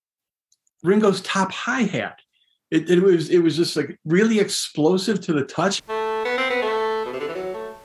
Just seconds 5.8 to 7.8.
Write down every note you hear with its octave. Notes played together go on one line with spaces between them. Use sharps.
A3
B3
C4
B3
A3
B2
C3
D3
E3
F#3
A3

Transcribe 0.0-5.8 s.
Ringo's top hi hat. It, it was it was just like really explosive to the touch.